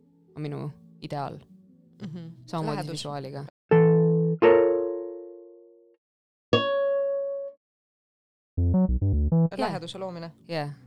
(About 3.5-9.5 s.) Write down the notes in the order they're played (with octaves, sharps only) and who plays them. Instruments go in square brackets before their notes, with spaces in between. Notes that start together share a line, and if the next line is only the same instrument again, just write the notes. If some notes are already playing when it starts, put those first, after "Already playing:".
[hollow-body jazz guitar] E3 A4
F4 A4 A#4 C#5
[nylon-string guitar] C#5
[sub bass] F2
F#3
B1
G2
D2
E3